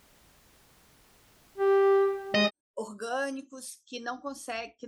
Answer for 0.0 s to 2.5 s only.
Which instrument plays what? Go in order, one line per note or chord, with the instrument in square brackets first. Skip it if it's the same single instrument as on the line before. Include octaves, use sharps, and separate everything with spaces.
[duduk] G4
[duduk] G#3 [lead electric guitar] D#5